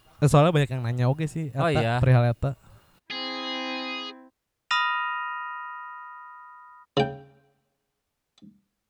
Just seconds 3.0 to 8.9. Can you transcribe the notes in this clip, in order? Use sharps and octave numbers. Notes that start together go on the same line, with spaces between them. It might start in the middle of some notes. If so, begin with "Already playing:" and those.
C4 E4 G#4
B5 D#6 F6 A#6 D#7 F7
C#3 G5